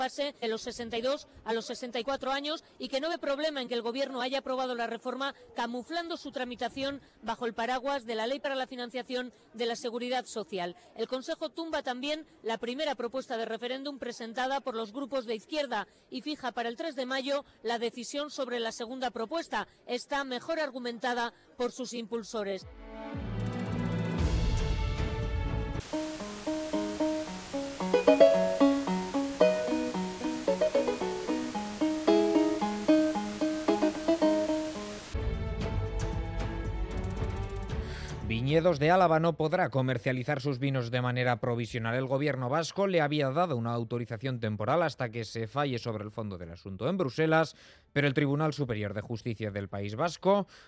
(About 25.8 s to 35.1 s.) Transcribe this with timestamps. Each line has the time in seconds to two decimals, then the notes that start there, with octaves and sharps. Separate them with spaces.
25.93 D#4
26.20 G#3
26.47 D#4
26.73 G#3 D#4
27.00 D#4
27.27 F#3
27.53 C#4
27.80 F#3
27.93 G#4 B4
28.07 C#4 B4 D#5
28.20 C#5 E5
28.34 F#3
28.60 C#4
28.87 F#3
29.14 C#4
29.40 F#3 B4 D#5
29.67 B3 D#4
29.94 F#3
30.20 B3 D#4
30.47 F#3 A4 C#5
30.61 B4 D#5
30.74 B3 A4 C#5
30.78 D#4
30.88 G#4 B4
31.01 F#3 F#4 A4
31.28 B3 D#4
31.55 G#3
31.81 D#4
32.07 G#3 E4 G#4
32.35 D#4
32.61 G#3
32.88 D#4
33.15 G#3
33.41 D#4
33.68 G#3 E4 G#4
33.82 D#4 F#4
33.95 D#4
34.08 E4
34.22 G#3 D#4
34.48 D#4
34.75 G#3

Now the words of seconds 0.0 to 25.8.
pase de los 62 a los 64 años y que no ve problema en que el Gobierno haya aprobado la reforma camuflando su tramitación bajo el paraguas de la Ley para la Financiación de la Seguridad Social. El Consejo tumba también la primera propuesta de referéndum presentada por los grupos de izquierda y fija para el 3 de mayo la decisión sobre la segunda propuesta. Está mejor argumentada por sus impulsores.